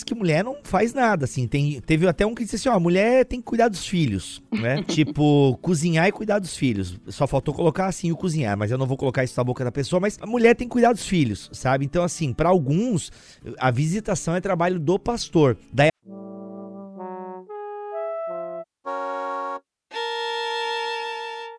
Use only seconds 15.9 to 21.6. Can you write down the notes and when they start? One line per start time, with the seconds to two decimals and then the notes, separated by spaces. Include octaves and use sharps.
16.05 A2 G3
16.97 F#3
17.49 G#4
17.93 E5
18.28 F3
18.86 C#4 F#4 A#4 C#5
19.92 A#4 A5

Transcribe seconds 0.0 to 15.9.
que mulher não faz nada, assim. Tem, teve até um que disse assim, ó, mulher tem que cuidar dos filhos né? tipo, cozinhar e cuidar dos filhos. Só faltou colocar assim o cozinhar, mas eu não vou colocar isso na boca da pessoa, mas a mulher tem que cuidar dos filhos, sabe? Então, assim, para alguns, a visitação é trabalho do pastor. Daí